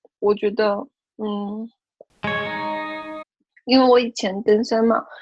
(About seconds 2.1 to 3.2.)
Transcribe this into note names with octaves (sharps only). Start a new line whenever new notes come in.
G#3 C#5
D#4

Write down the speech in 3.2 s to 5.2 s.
因为我以前登山嘛，